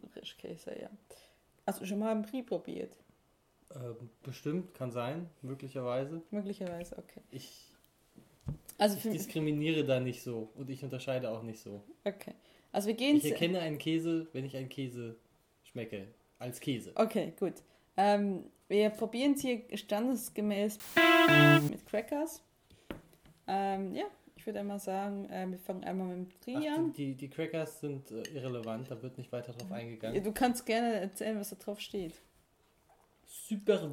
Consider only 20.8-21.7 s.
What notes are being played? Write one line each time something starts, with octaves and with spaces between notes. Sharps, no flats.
E4 F4
D3 E4